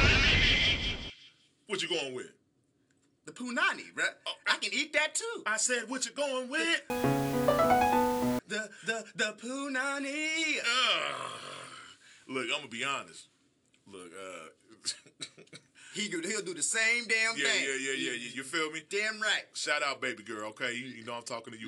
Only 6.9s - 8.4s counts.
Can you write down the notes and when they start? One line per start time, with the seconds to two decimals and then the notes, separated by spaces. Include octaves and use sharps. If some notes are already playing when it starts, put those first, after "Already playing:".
Already playing: B3 G#5
7.04 C#3
7.33 B3
7.48 D5
7.59 B3 E5
7.70 F#5
7.81 G#5
7.92 B3 A5
8.22 B2